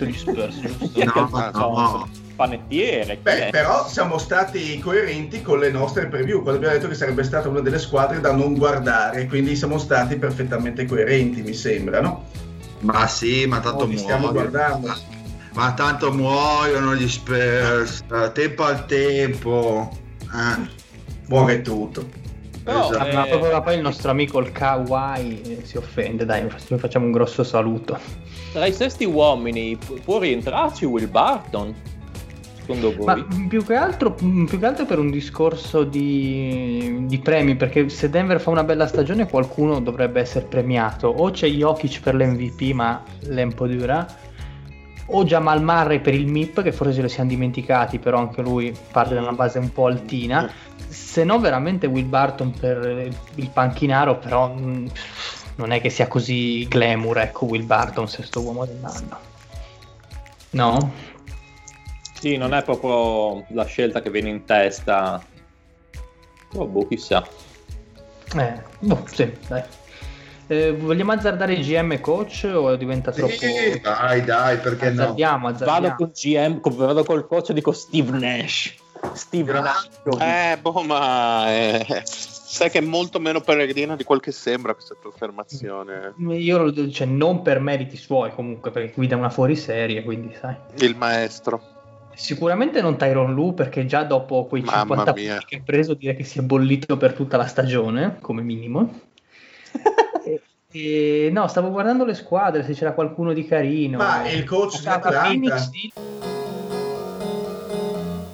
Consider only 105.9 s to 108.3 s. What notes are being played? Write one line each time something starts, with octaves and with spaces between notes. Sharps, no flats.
C#2
C#3 F#3 B3
C#2
C#3 F#3 B3
F#2
D3 G#3
F#2
D3 G#3
F2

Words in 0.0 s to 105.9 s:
gli Spurs, giusto? No, fa- no. Panettiere? Beh, è? però siamo stati coerenti con le nostre preview, quando abbiamo detto che sarebbe stata una delle squadre da non guardare, quindi siamo stati perfettamente coerenti, mi sembra, no? Ma sì, ma tanto No, li stiamo muoiono. guardando. Ma tanto muoiono gli Spurs, eh, tempo al tempo. Eh. Muore tutto. Però, esatto. eh, Ma proprio poi il nostro amico il Kawhi eh, si offende, dai, noi facciamo un grosso saluto. tra i sesti uomini pu- può rientrarci Will Barton? Secondo voi? Ma più che altro, mm, più che altro per un discorso di, di premi, perché se Denver fa una bella stagione qualcuno dovrebbe essere premiato. O c'è Jokic per l'MVP, ma l'Empo dura, o Jamal Murray per il MIP che forse se lo siamo dimenticati però anche lui parte da una base un po' altina se no veramente Will Barton per il panchinaro però mh, non è che sia così glamour ecco Will Barton sesto uomo dell'anno no? Sì, non è proprio la scelta che viene in testa. Oh, boh, chissà. Eh, boh, sì, dai. Eh, vogliamo azzardare GM coach o diventa troppo... Sì, dai, dai, perché no? azzardiamo, azzardiamo. Vado con GM, con- vado col coach dico Steve Nash. Steve Nash. Eh, boh, ma eh, sai che è molto meno peregrina di quel che sembra questa tua affermazione. Io lo- cioè, non per meriti suoi comunque, perché guida una fuoriserie, quindi sai. Il maestro. Sicuramente non Tyron Lu perché già dopo quei Mamma 50 mia. punti che ha preso direi che si è bollito per tutta la stagione, come minimo. e, no, stavo guardando le squadre, se c'era qualcuno di carino. Ma il coach di a, a? Phoenix,